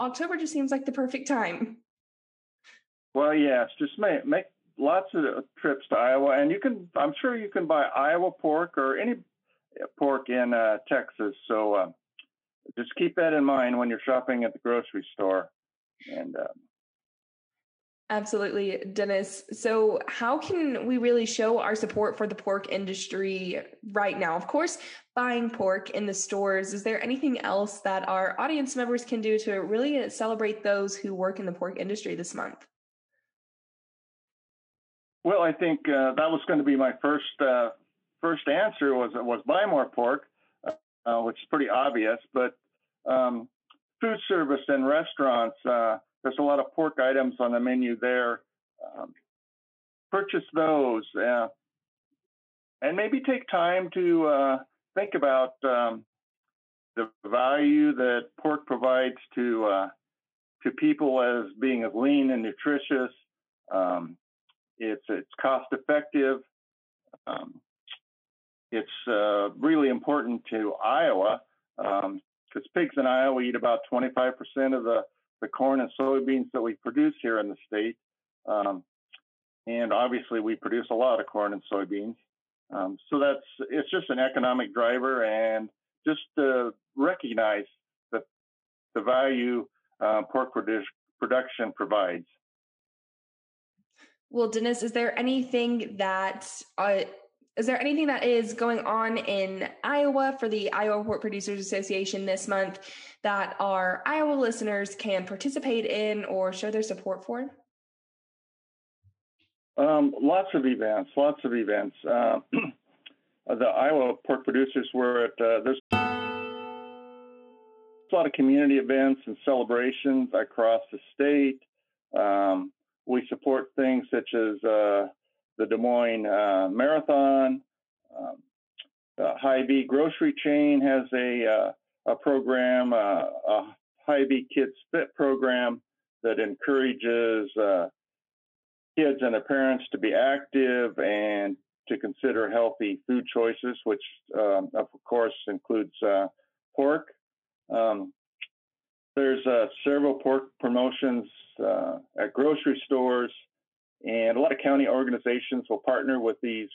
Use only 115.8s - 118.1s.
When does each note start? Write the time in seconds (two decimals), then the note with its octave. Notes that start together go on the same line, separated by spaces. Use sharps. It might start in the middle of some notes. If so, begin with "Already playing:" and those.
115.92 B3 A4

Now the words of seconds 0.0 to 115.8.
October just seems like the perfect time. Well, yes, just make, make lots of trips to Iowa. And you can, I'm sure you can buy Iowa pork or any pork in uh, Texas. So uh, just keep that in mind when you're shopping at the grocery store. And uh, Absolutely, Dennis. So, how can we really show our support for the pork industry right now? Of course, buying pork in the stores. Is there anything else that our audience members can do to really celebrate those who work in the pork industry this month? Well, I think uh, that was going to be my first uh, first answer was was buy more pork, uh, which is pretty obvious. But um, food service and restaurants uh, there's a lot of pork items on the menu there. Um, purchase those uh, and maybe take time to uh, think about um, the value that pork provides to uh, to people as being as lean and nutritious. Um, it's it's cost effective. Um, it's uh, really important to Iowa because um, pigs in Iowa eat about 25% of the the corn and soybeans that we produce here in the state. Um, and obviously, we produce a lot of corn and soybeans. Um, so that's it's just an economic driver, and just to recognize the the value uh, pork produ- production provides. Well, Dennis, is there anything that uh, is there anything that is going on in Iowa for the Iowa Pork Producers Association this month that our Iowa listeners can participate in or show their support for? Um, lots of events, lots of events. Uh, the Iowa pork producers were at, uh, there's